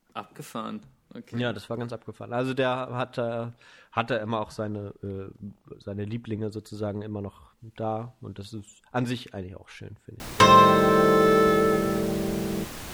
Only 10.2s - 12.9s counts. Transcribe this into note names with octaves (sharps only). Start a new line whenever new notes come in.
A2 D#3 G3 A4 C5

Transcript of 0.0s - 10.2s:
Abgefahren. Okay. Ja, das war ganz abgefahren. Also der hat, äh, hatte immer auch seine, äh, seine Lieblinge sozusagen immer noch da und das ist an sich eigentlich auch schön, finde